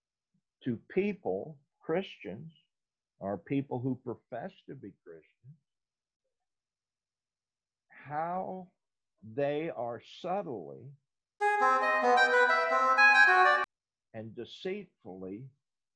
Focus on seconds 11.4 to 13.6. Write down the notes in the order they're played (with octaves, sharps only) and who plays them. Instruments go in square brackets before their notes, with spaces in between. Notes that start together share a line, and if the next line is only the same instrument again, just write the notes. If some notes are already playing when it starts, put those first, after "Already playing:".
[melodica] G#4
C4
D#5
B3
G5
B4
E5
C4
G#5
G5
F#4
D5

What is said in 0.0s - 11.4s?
to people, Christians, or people who profess to be Christians, how they are subtly